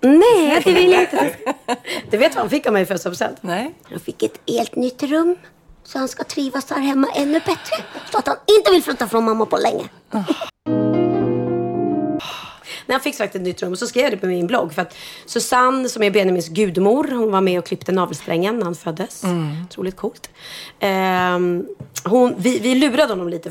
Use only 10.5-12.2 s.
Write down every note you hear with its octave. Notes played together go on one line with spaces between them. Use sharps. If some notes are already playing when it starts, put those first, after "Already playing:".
B2 G#3 D#4
F4
G4
B2 G3 F4
F4
D3 G#3 F4
D#4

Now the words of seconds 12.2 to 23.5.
Nej, han fick faktiskt ett nytt rum. Så skrev jag det på min blogg. För att Susanne, som är Benjamins gudmor, hon var med och klippte navelsträngen när han föddes. Otroligt coolt. Ehm, hon, vi, vi lurade honom lite.